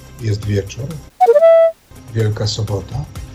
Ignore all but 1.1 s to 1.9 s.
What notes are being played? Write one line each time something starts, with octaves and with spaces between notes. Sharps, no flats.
F#5
A#4
D5
E5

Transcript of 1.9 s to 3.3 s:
Wielka Sobota,